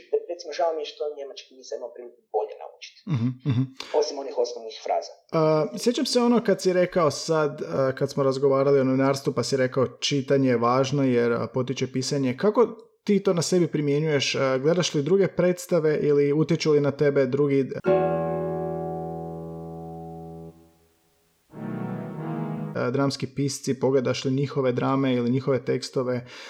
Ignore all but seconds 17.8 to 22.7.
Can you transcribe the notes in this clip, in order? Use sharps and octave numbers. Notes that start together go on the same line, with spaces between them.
E2 F#4 F6
B2 D#3 E3 F#3 G3 A3
D#3 E3 G#3 A#3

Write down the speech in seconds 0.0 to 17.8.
recimo žao mi je što njemački nisam imao priliku bolje naučiti. uh Osim onih osnovnih fraza. Uh, sjećam se ono kad si rekao sad, uh, kad smo razgovarali o novinarstvu, pa si rekao čitanje je važno jer potiče pisanje. Kako ti to na sebi primjenjuješ? Gledaš li druge predstave ili utječu li na tebe drugi